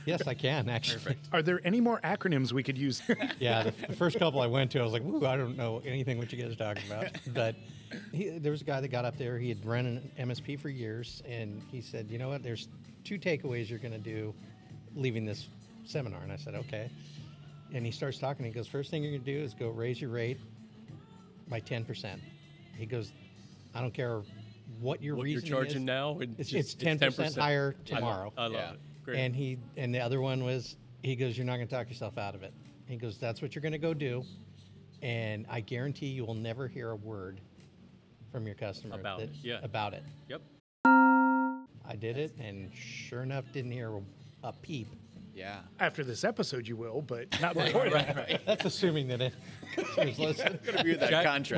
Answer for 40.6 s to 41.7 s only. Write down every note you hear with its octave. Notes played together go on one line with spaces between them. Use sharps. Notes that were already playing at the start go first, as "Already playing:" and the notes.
C4 A#5 F6